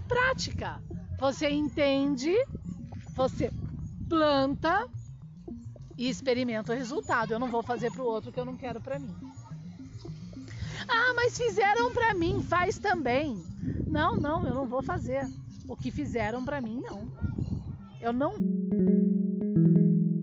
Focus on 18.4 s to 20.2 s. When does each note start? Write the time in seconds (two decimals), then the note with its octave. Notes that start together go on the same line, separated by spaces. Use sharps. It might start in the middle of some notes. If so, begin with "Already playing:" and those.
Already playing: F#3 G#3
18.72 G#3
18.79 F#3
18.87 G#3
19.41 G#3
19.56 E3
19.65 F#3
19.76 G#3